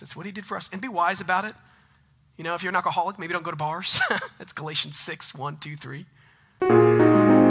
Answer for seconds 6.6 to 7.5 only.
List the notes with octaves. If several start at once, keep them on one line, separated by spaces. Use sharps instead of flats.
F#4
A#2 F4 G#4
D#4 F#4
G#3
C4 D#4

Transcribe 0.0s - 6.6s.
That's what he did for us. And be wise about it. You know, if you're an alcoholic, maybe don't go to bars. That's Galatians 6, 1, 2, 3.